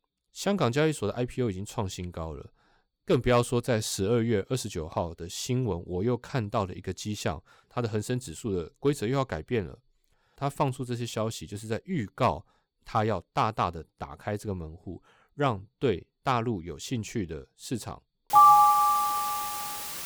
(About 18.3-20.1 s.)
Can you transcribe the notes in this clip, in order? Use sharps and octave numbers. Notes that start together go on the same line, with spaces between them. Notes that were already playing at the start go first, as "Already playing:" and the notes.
G#5 D6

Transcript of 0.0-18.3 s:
香港交易所的 IPO 已经创新高了，更不要说在十二月二十九号的新闻，我又看到了一个迹象，它的恒生指数的规则又要改变了。它放出这些消息，就是在预告它要大大的打开这个门户，让对。大陆有兴趣的市场，